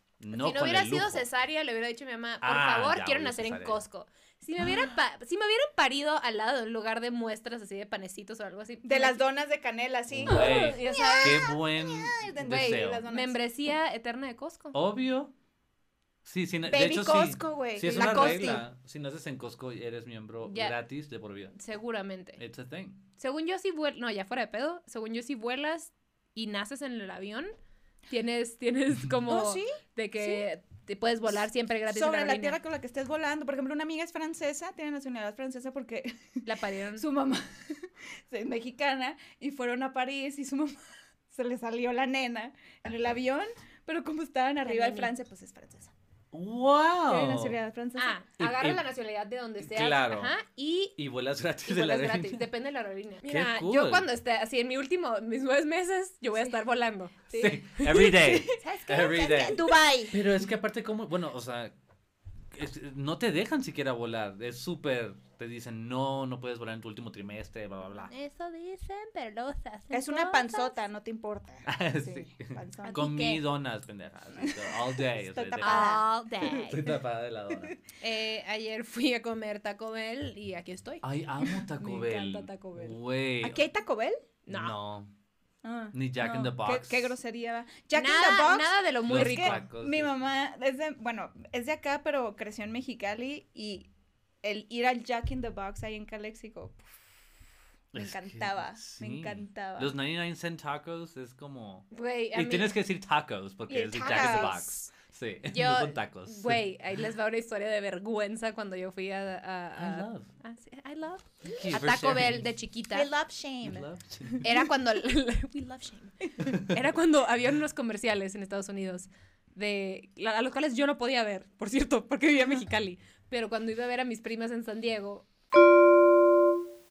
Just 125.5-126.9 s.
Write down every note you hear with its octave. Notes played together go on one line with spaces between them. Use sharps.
F4 D5 C6